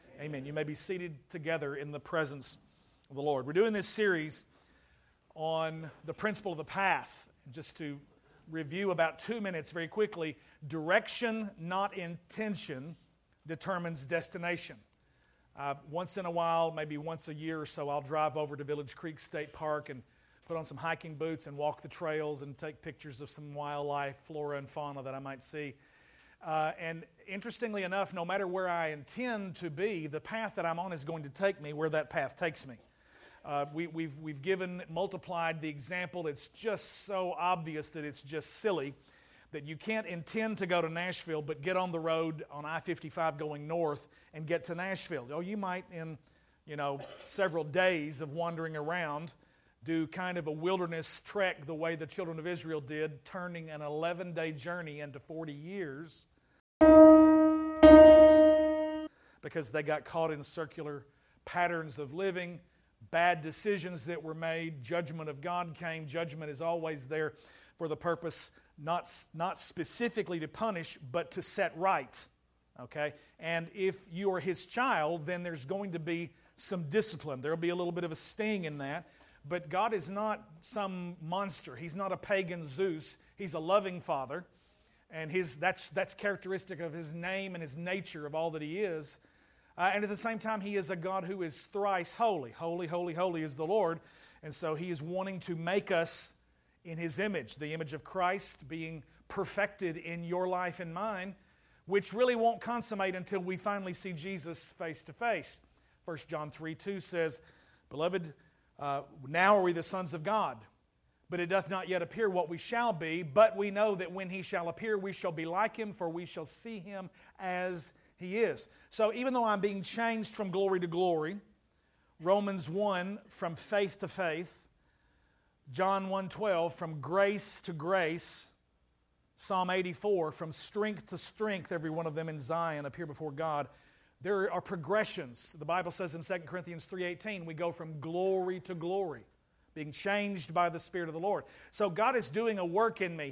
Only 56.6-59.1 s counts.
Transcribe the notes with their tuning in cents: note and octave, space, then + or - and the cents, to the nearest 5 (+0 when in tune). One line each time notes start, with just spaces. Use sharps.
D#4 +15
D#4 -5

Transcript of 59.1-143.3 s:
because they got caught in circular patterns of living bad decisions that were made, judgment of God came. Judgment is always there for the purpose not, not specifically to punish, but to set right. Okay? And if you are his child, then there's going to be some discipline. There'll be a little bit of a sting in that. But God is not some monster. He's not a pagan Zeus. He's a loving Father. And his, that's, that's characteristic of his name and his nature of all that he is. Uh, and at the same time, he is a God who is thrice holy. Holy, holy, holy is the Lord. And so he is wanting to make us in his image, the image of Christ being perfected in your life and mine, which really won't consummate until we finally see Jesus face to face. 1 John 3 2 says, Beloved, uh, now are we the sons of God, but it doth not yet appear what we shall be, but we know that when he shall appear, we shall be like him, for we shall see him as he is. So even though I'm being changed from glory to glory, Romans 1 from faith to faith, John 1:12 from grace to grace, Psalm 84 from strength to strength every one of them in Zion appear before God. There are progressions. The Bible says in 2 Corinthians 3:18 we go from glory to glory, being changed by the spirit of the Lord. So God is doing a work in me.